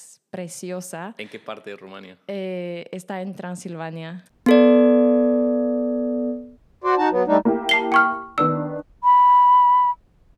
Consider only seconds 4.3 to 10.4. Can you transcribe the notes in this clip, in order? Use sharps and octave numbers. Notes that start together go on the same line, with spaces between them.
B3 A4 D5
F#4 C5 D5
D#4 F#4 A5
F#3 B3
G3 A3 D4 D#4
A#3 E4 G4
A5 C7 G7
G5 C#6 F6
D#3 B3 D4 E6
B5